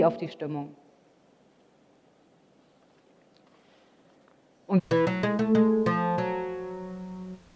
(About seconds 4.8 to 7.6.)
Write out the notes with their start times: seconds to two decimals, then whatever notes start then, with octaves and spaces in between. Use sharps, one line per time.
4.91 E3
5.07 F#3
5.23 G#3
5.39 A3
5.55 G#3
5.86 F3
6.18 F#3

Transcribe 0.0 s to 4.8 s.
auf die Stimmung. Und